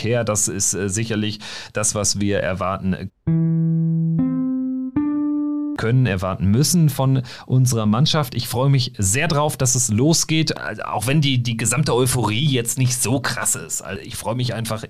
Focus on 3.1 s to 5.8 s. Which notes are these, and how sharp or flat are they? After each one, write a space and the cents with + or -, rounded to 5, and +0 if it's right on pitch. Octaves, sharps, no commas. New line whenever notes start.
E3 -15
C4 -15
D4 +5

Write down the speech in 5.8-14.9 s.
können, erwarten müssen von unserer Mannschaft. Ich freue mich sehr drauf, dass es losgeht, also auch wenn die, die gesamte Euphorie jetzt nicht so krass ist. Also ich freue mich einfach